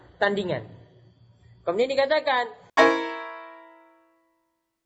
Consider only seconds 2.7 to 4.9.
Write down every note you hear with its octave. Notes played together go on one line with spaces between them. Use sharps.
E4 A#4 C5 G#5 A#5 C#6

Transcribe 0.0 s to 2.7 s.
tandingan. Kemudian dikatakan